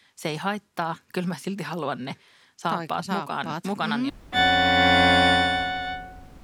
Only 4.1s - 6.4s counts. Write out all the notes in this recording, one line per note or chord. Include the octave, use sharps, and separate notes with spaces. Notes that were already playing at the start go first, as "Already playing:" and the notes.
F2 C#4 F#5 A6